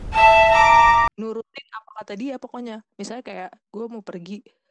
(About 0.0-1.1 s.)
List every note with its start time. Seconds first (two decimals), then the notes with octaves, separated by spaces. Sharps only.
0.12 E5 A5
0.51 A#5 D6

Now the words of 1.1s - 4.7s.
nurutin apa kata dia pokoknya. Misalnya kayak gue mau pergi